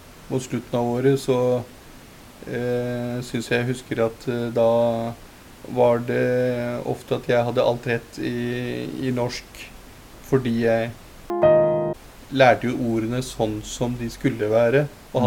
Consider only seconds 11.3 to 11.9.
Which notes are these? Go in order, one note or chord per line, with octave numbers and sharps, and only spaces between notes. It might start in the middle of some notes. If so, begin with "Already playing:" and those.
Already playing: G#3 F4
D#3 D#5